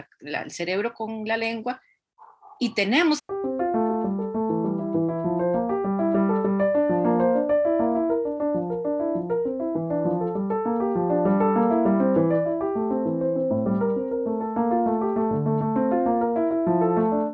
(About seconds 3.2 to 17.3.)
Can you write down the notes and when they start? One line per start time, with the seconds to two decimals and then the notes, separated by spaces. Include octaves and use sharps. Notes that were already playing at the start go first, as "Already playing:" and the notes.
3.29 G4
3.44 C4
3.59 F4
3.74 A3
3.89 F4
4.04 G3
4.19 A4
4.34 A3
4.49 E3
4.64 G3
4.79 E4
4.94 E3
5.09 E4
5.24 F3
5.39 C5
5.54 A#3
5.69 G4
5.84 G3
5.99 E4
6.14 G3
6.29 A4
6.44 G3
6.60 D5
6.75 D4
6.89 F3
7.05 A#3
7.20 C5
7.35 D4
7.49 D5
7.65 E4
7.79 A#3
7.95 E4
8.10 A#4
8.25 D4
8.40 D4
8.54 F3
8.70 A#4
8.85 D4
9.00 E4
9.15 F3
9.30 A#4
9.45 C4
9.60 E4
9.75 E3
9.90 D4
10.05 F3
10.21 A4
10.35 G3
10.50 A4
10.65 A#3
10.80 G4
10.95 F3
11.10 D4
11.25 G3
11.40 A4
11.56 A#3
11.70 E4
11.85 G3
12.00 C4
12.16 E3
12.30 D5
12.46 E4
12.61 G4
12.75 A3
12.91 C4
13.05 E3
13.21 C5
13.36 C4
13.50 A2
13.66 G3
13.81 A#4
13.96 C4
14.11 A#4
14.26 A3
14.40 A4
14.56 A#3
14.71 F4
14.86 A3
15.01 G4
15.16 A3
15.31 D3
15.46 A3
15.61 A3
15.76 C4
15.91 F4
16.06 A#3
16.21 A#4
16.36 E4
16.51 E4
16.67 F3
16.81 A4
16.96 A3
17.12 D4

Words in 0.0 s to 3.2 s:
el cerebro con la lengua y tenemos